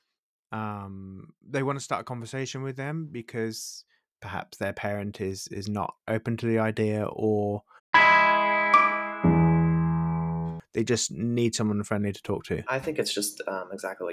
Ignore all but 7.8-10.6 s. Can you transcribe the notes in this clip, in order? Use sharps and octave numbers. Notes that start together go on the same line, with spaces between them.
G#3 E4 B5 G#6
D6 D7
E2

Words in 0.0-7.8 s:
um, they want to start a conversation with them because perhaps their parent is is not open to the idea or